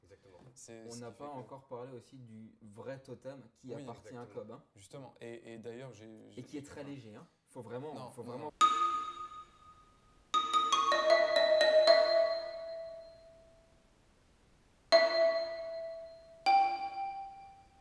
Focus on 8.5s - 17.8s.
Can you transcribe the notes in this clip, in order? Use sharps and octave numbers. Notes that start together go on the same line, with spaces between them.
D#6
D#6
D#6
C#6
D#5
E5
D#5
D#5
E5
E5
G5